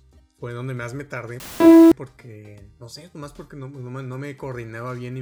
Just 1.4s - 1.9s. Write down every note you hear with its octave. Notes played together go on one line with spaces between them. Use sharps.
E4